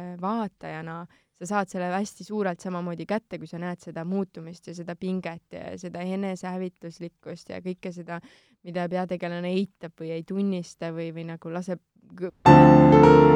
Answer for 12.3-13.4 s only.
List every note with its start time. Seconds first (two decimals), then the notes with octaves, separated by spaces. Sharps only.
12.45 D2 D3 F3 C4 A5
12.92 A4
13.03 A#4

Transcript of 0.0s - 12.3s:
vaatajana sa saad selle hästi suurelt samamoodi kätte, kui sa näed seda muutumist ja seda pinget ja seda enesehävituslikkust ja kõike seda, mida peategelane eitab või ei tunnista või, või nagu laseb